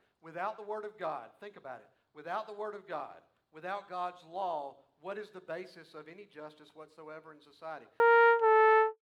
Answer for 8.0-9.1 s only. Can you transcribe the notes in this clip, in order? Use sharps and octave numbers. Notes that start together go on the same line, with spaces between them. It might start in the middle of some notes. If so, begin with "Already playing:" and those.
Already playing: A#4
A4